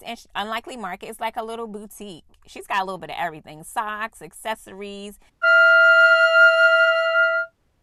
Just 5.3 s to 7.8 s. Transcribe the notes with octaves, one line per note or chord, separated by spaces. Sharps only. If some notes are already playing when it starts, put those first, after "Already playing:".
E5 F6